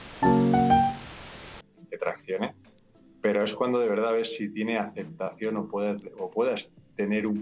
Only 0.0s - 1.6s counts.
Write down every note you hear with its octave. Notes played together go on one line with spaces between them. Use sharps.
C#3 F#3 A#3 A5
F#5
G5